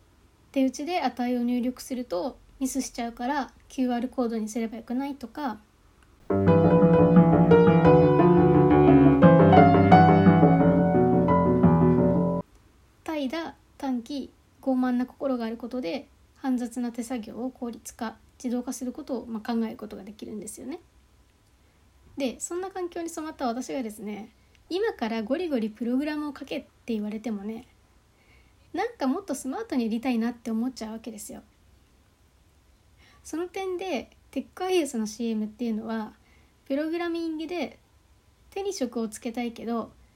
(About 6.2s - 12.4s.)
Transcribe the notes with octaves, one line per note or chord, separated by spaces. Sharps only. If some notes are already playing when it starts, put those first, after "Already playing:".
G2
E3 B4
A#1
B4
E3
B4
A#1
E3
A#1
A#1 A#4
E3
D2 B4
D2
F3
D2
D2
D2
C#3
C#3
E3 C5
G2
F#5
A1 F5
G2
E3 F#5
G2
E3
A1
F1
F1
B2
F1
F1 B5
B2
E2
B2
F1
F1